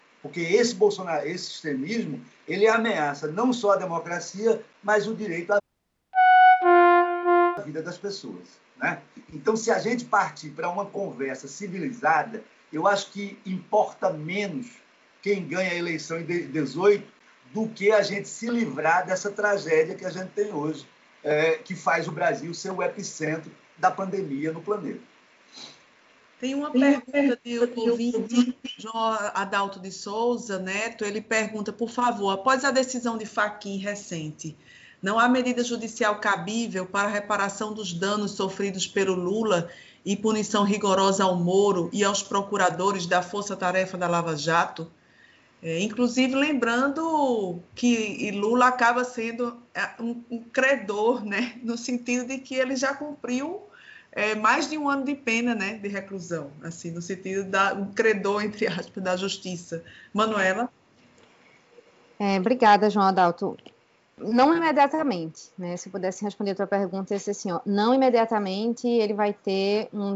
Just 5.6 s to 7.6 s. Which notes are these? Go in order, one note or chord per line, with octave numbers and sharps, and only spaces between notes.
F#5
F4
F4